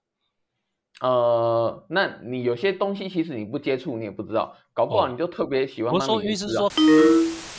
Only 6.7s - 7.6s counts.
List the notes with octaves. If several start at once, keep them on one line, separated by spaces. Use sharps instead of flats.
D#4
A#4
E4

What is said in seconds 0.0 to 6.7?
呃，那你有些东西其实你不接触，你也不知道，搞不好哦你就特别喜欢我当说意思是说。